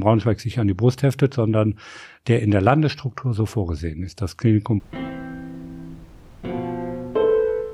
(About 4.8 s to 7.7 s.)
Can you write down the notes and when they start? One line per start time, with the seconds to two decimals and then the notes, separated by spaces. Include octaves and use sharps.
4.93 E3 C4
6.45 B2 F3
7.15 A4 B4 C5